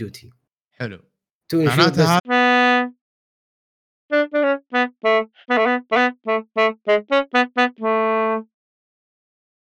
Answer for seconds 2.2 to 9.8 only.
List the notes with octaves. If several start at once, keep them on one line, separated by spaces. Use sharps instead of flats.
B3
D4
D4
C#4
B3
A3
B3
A3
B3
A3
B3
A3
A3
G#3
C#4
B3
B3
A3